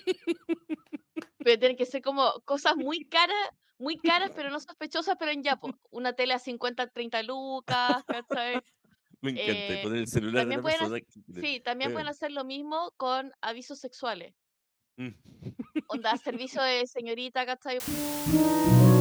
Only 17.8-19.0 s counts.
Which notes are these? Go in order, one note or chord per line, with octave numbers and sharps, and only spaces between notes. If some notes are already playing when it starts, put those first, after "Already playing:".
D4
E3 D4 D#4
B2 F#3 F4
F#3 D4 C#5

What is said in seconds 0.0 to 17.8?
Pero tienen que ser como cosas muy caras, muy caras, pero no sospechosas, pero en Yapo. Una tele a 50, 30 lucas, ¿cachai? Me encanta. Eh, poner el celular de también pueden persona. hacer, que quieren- sí, también pueden Eh, hacer lo mismo con avisos sexuales. mm. Onda, servicio de señorita, ¿cachai?